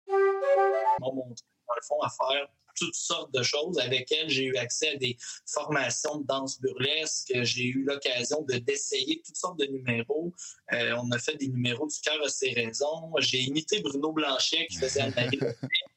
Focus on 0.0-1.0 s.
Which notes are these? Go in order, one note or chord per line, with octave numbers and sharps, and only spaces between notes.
G4
C#5
G4
E5
A5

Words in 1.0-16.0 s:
m'a montré, dans le fond, à faire toutes sortes de choses. Avec elle, j'ai eu accès à des formations de danse burlesque. J'ai eu l'occasion de d'essayer toutes sortes de numéros. Euh, on a fait des numéros du cœur à ses raisons. J'ai imité Bruno Blanchet qui faisait Anne-Marie